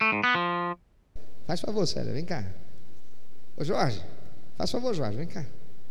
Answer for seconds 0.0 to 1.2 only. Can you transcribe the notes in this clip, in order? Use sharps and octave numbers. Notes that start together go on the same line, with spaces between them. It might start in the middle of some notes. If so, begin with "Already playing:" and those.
A3
G#2
B3
F3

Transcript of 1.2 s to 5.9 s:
faz favor, Célia, vem cá. Ô Jorge, faz favor, Jorge, vem cá.